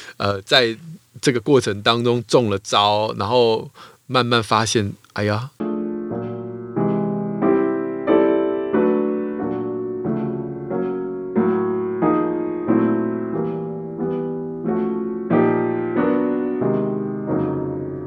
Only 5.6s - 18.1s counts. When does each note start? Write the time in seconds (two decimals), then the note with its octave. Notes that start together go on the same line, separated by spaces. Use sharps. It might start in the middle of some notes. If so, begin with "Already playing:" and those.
Already playing: F3 A3 D4 F4 G#4
6.10 A#2 F#3 A#3
6.76 C3 E3 G#3
7.42 G3 C4 E4 G4
8.07 G3 C4 E4 A4 D5
8.73 F#3 A3 D4 F#4 B4
9.39 A#2 F#3 A#3 D4 F#4
10.04 D2 C#3 F3 A3
10.70 F#3 A#3 C#4
11.36 A2 F#3 A#3
12.02 F3 A#3 D#4 G#4
12.67 A#2 F#3 A3 C4 E4
13.33 E3 G3 A#3
13.98 E3 G3 B3
14.64 F3 A3 C#4 F#4
15.30 A#2 F3 A#3 D#4 G4
15.95 F#3 B3 D4 F#4 A#4
16.61 C3 D#3 G#3
17.27 F2 C#3 F#3 A#3 D#4